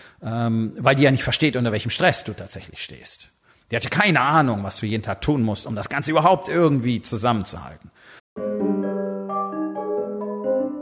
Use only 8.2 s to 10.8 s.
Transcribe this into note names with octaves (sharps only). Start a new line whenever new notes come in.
G#3 G#4 C5
G3 D4
G#4 B4 D5
B4
D#5 G5 D6
D#4
G#4 B4 D5 G#5
G#3 B4
D#5 B5
C4 C5
D4